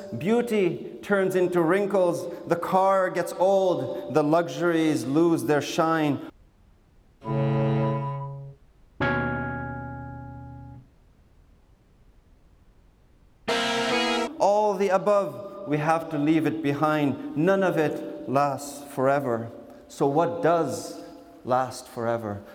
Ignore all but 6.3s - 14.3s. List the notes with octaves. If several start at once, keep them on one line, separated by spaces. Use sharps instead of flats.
A2 C#3 B5
D#2 B2 C#4 G#5 F6 G#6
A#3 C4 E4 A#4 E5
A#3 B3 E4 G#4 C#7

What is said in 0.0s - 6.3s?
Beauty turns into wrinkles. The car gets old. The luxuries lose their shine.